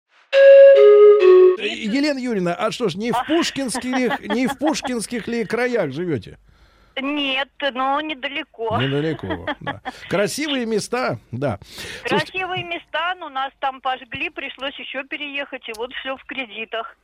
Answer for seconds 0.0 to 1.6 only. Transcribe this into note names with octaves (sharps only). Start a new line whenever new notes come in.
C#5
G#4
F#4